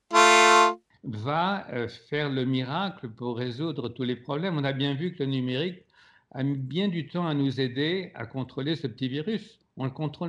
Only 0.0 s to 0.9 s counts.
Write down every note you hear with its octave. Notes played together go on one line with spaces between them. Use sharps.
A3 F4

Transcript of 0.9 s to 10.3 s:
va euh, faire le miracle pour résoudre tous les problèmes. On a bien vu que le numérique a mis bien du temps à nous aider à contrôler ce petit virus. On ne le contrôle